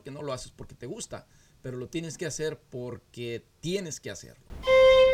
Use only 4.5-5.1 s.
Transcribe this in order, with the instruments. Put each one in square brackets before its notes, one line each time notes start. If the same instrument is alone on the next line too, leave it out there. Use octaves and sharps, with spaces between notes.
[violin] C5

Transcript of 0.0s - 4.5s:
que no lo haces porque te gusta, pero lo tienes que hacer porque tienes que hacerlo.